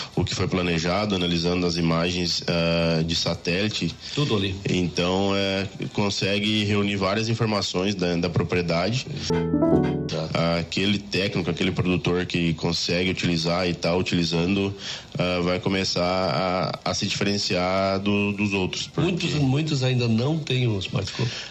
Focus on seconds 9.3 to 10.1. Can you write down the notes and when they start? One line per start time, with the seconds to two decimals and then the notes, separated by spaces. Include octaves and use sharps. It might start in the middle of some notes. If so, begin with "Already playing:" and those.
Already playing: E2 E3 A4
9.53 D4
9.62 E4
9.72 E2 D3 F#3 F#4